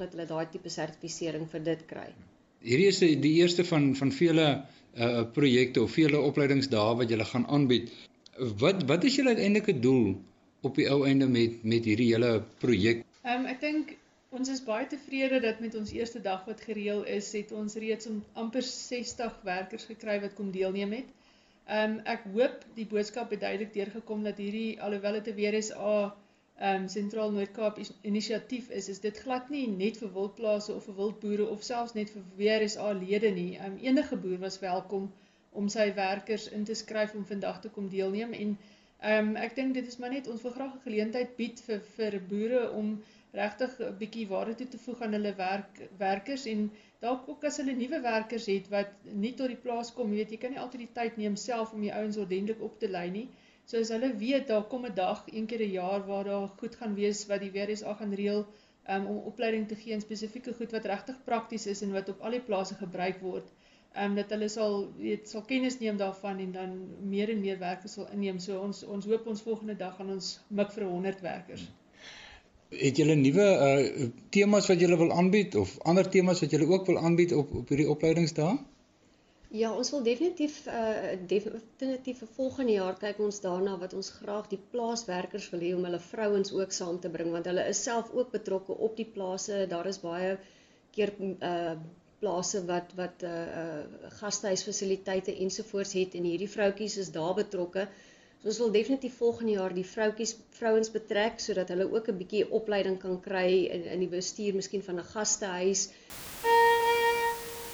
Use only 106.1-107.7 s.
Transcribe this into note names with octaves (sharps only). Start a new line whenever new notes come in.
A#4
A#4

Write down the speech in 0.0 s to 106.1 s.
dat hulle daai tipe sertifisering vir dit kry. Hierdie is die eerste van van vele uh projekte of vele opleidingsdae wat jy gaan aanbied. Wat wat is julle uiteindelike doel op die ou einde met met hierdie hele projek? Ehm um, ek dink Ons is baie tevrede dat met ons eerste dag wat gereël is, het ons reeds om amper 60 werkers gekry wat kom deelneem het. Ehm um, ek hoop die boodskap het duidelik deurgekom dat hierdie alhoewel dit 'n ehm um, Sentraal Noord-Kaap inisiatief is, is dit glad nie net vir wildplase of vir wildboere of selfs net vir WRSA lede nie. Ehm um, enige boer was welkom om sy werkers in te skryf om vandag te kom deelneem en ehm um, ek dink dit is maar net ons wil graag 'n geleentheid bied vir vir boere om regtig 'n bietjie waarde toe te voeg aan hulle werk werkers en dalk ook as hulle nuwe werkers het wat nie tot die plaas kom, jy weet jy kan nie altyd die tyd neem self om die ouens ordentlik op te lei nie. So as hulle weet daar kom 'n dag een keer 'n jaar waar daar goed gaan wees wat die WRSA gaan reël um, om opleiding te gee in spesifieke goed wat regtig prakties is en wat op al die plase gebruik word, um, dat hulle sal weet sal kennis neem daarvan en dan meer en meer werkers sal inneem. So ons ons hoop ons volgende dag gaan ons mik vir 100 werkers. Het julle nuwe uh temas wat julle wil aanbied of ander temas wat julle ook wil aanbied op op hierdie opleidingsdae? Ja, ons wil definitief uh definitief vir volgende jaar kyk ons daarna wat ons graag die plaaswerkers wil hê om hulle vrouens ook saam te bring want hulle is self ook betrokke op die plase. Daar is baie keer uh plase wat wat uh, uh gastehuisfasiliteite ensovoorts het en hierdie vroutjies is daar betrokke. So ons wil definitief volgende jaar die vroutjies vrouens betrek sodat hulle ook 'n bietjie opleiding kan kry in in die bestuur miskien van 'n gastehuis